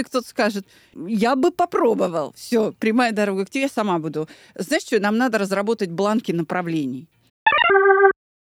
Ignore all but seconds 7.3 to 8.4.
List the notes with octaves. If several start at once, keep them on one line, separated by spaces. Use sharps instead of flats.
A5
D5
A#5
F5
G4